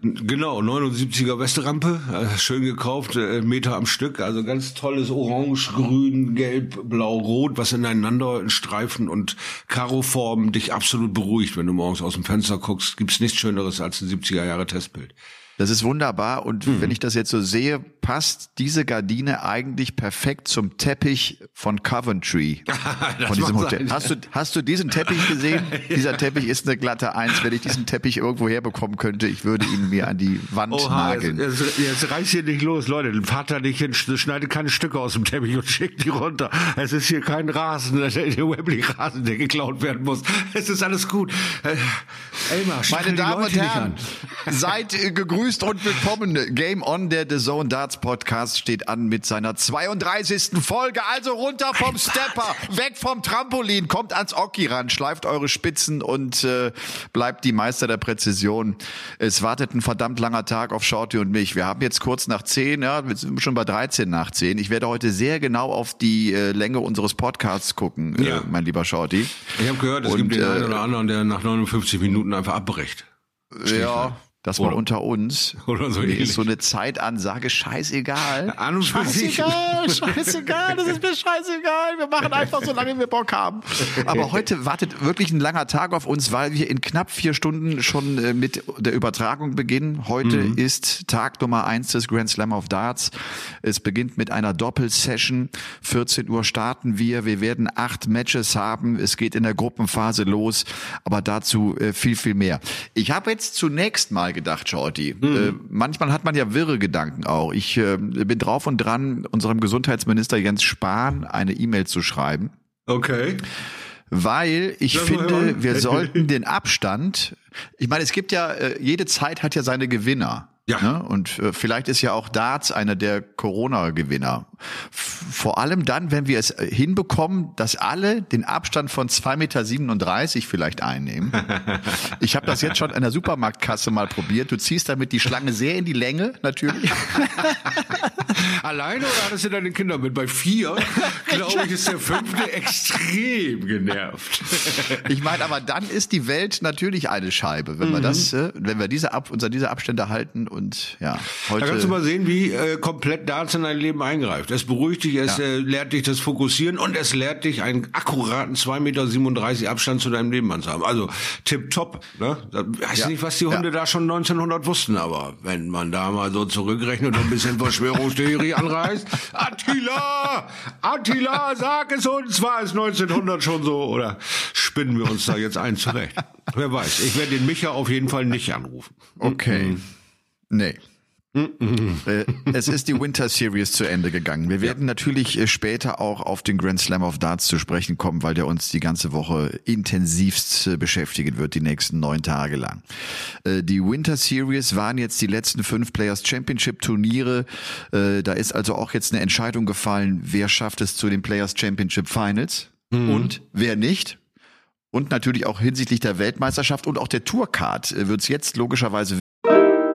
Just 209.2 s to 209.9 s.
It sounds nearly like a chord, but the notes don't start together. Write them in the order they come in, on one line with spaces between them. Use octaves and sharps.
A#4 E5 D#4 E4 G4